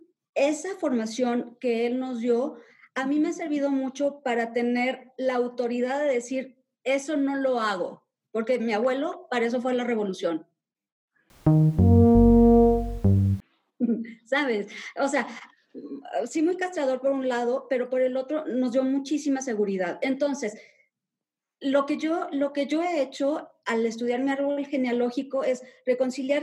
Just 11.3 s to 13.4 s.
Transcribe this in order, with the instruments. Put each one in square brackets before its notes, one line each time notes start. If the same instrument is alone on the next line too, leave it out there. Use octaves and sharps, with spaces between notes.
[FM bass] D#3
[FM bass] F#2 [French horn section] A#3
[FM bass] F#1
G2